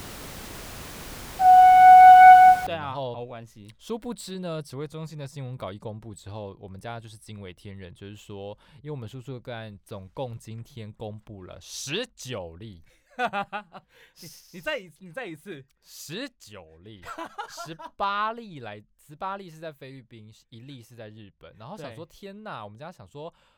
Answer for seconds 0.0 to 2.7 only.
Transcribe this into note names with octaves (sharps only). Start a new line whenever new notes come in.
F#5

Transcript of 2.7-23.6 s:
对啊，然毫无关系。殊不知呢，指挥中心的新闻稿一公布之后，我们家就是惊为天人，就是说，因为我们叔叔的个案总共今天公布了十九例，你你再一你再一次，十九例，十八例来，十八例是在菲律宾，一例是在日本。然后想说，天呐，我们家想说，